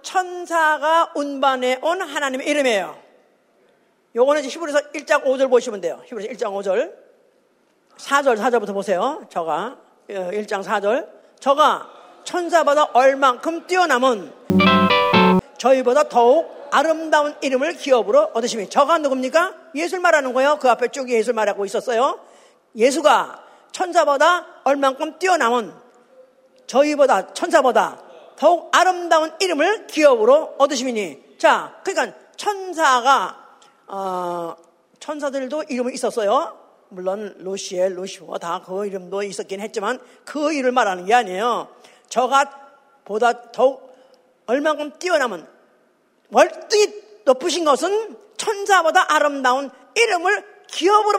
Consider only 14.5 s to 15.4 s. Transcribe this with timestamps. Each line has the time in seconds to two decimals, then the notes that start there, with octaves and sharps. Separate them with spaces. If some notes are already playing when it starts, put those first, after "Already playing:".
Already playing: G2 F#3
14.60 D5
14.67 C5 E5
14.90 B4 D5
15.13 A2 F#3 A4 C5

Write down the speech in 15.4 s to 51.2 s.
저희보다 더욱 아름다운 이름을 기업으로 얻으시면 저가 누굽니까? 예술 말하는 거예요. 그 앞에 쭉 예술 말하고 있었어요. 예수가 천사보다 얼만큼 뛰어남은 저희보다 천사보다 더욱 아름다운 이름을 기업으로 얻으시니 자, 그러니까 천사가 어, 천사들도 이름이 있었어요. 물론 로시엘, 로시오 다그 이름도 있었긴 했지만 그 이름을 말하는 게 아니에요. 저가 보다 더욱 얼만큼 뛰어남은 월등히 높으신 것은 천사보다 아름다운 이름을 기업으로